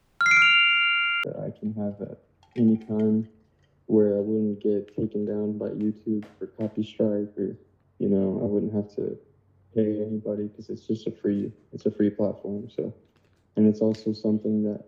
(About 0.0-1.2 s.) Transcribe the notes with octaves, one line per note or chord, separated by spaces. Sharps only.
F6
C7
D7
F6
F7